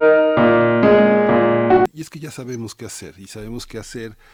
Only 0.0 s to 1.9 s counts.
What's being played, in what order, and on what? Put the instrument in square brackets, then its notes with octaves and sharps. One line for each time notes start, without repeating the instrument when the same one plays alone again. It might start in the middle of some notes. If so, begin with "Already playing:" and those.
Already playing: [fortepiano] D#4 [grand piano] A#4
[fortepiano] A#2
G#3
A#2
[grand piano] F#4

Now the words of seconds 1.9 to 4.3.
Y es que ya sabemos qué hacer, y sabemos qué hacer